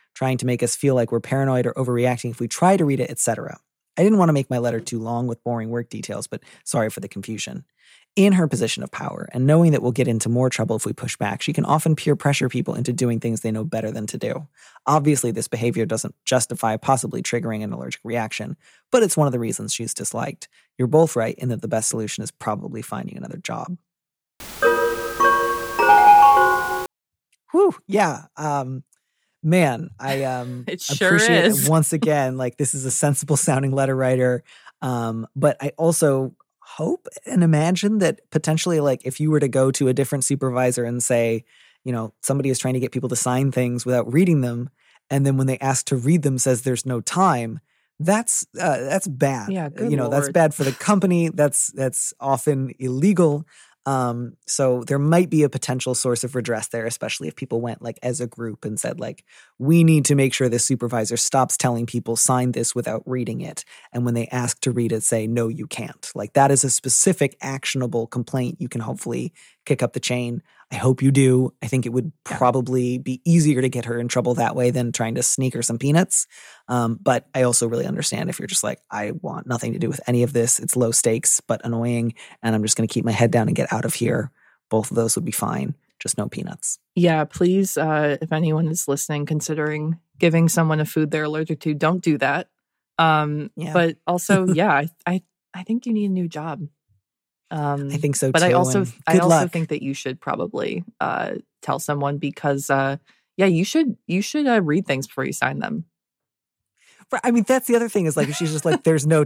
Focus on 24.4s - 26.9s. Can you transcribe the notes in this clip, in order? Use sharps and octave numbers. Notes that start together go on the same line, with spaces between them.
F4 A#4 C#5 D#6
F4 A#4 C#5 C#6
F4 G#4 C5 A#5
G#5
F#5
G#5
C#6
F#4 C5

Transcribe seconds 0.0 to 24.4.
trying to make us feel like we're paranoid or overreacting if we try to read it, etc. I didn't want to make my letter too long with boring work details, but sorry for the confusion in her position of power and knowing that we'll get into more trouble if we push back, she can often peer pressure people into doing things they know better than to do. Obviously, this behavior doesn't justify possibly triggering an allergic reaction, but it's one of the reasons she's disliked. You're both right in that the best solution is probably finding another job.